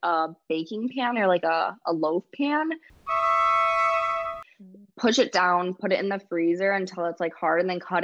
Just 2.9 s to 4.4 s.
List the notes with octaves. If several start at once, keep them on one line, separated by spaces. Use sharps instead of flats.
E5 C#6 D#6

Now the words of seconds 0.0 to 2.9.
a baking pan or like a, a loaf pan,